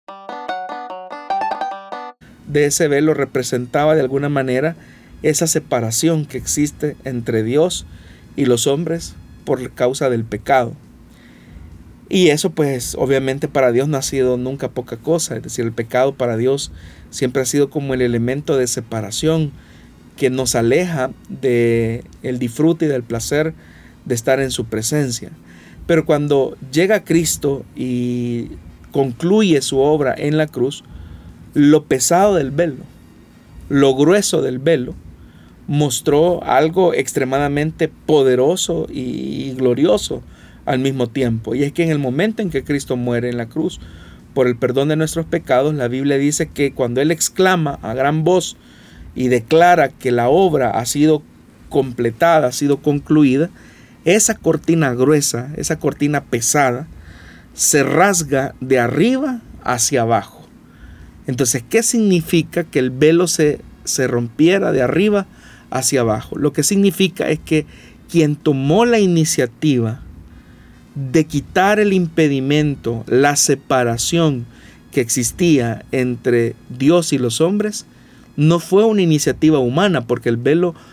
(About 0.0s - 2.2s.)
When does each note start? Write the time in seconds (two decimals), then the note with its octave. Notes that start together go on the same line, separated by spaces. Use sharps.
0.08 G3
0.29 B3 D4
0.48 F#3 F#5
0.69 B3 D4
0.90 F#3
1.11 B3 D4
1.30 G3 G5
1.41 A5
1.51 B3 G5
1.55 D4
1.61 G5
1.71 G3
1.92 B3 D4